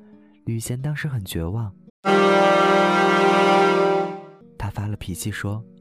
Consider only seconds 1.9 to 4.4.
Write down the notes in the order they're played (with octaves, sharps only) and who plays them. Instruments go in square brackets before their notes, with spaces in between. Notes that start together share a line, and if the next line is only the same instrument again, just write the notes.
[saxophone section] D#3 F3 G3